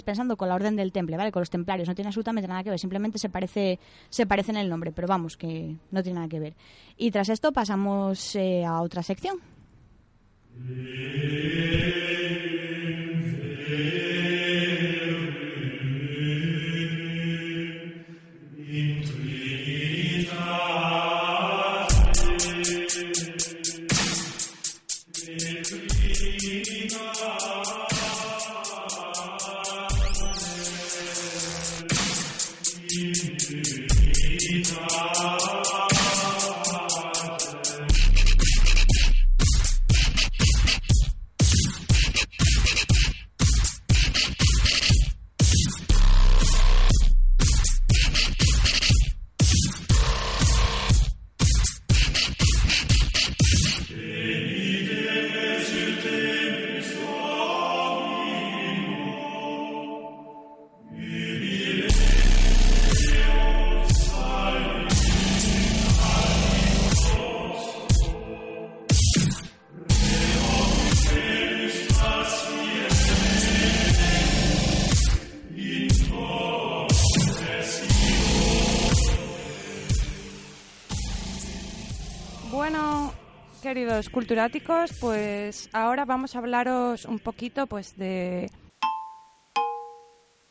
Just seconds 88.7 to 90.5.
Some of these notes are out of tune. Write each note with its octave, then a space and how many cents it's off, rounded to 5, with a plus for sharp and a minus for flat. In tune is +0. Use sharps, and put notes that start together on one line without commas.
A5 +0 C6 +0
A#4 +15 G#5 -5 C6 +0